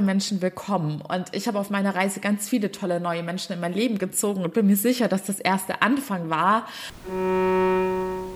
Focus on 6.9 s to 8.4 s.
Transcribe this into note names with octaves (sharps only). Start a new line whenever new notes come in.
F#3